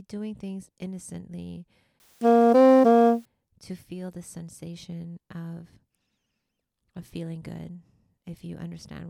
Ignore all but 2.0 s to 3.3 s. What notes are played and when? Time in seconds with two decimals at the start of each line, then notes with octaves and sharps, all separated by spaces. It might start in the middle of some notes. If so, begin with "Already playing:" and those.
2.23 A#3
2.54 C4
2.85 A#3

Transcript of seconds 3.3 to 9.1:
to feel the sensation of of feeling good if you understand